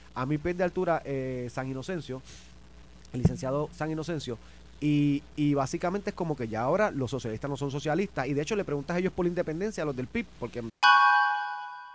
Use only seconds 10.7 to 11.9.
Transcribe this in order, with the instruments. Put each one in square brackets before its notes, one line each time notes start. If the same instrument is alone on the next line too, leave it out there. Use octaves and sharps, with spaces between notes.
[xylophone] G#5 B5 C#6 F#6 G6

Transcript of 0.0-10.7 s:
a mi pie de altura eh, San Inocencio, el licenciado San Inocencio. Y, y básicamente es como que ya ahora los socialistas no son socialistas. Y de hecho le preguntas a ellos por la independencia, a los del PIB, porque